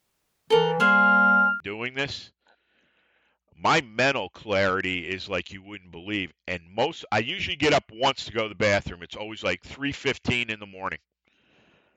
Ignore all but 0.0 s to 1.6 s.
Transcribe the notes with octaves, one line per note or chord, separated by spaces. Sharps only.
E3 A4 A#4
G3 A#3 G#4 C5 G#5 F6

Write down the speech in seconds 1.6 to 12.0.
doing this, my mental clarity is like you wouldn't believe. And most, I usually get up once to go to the bathroom. It's always like 3:15 in the morning.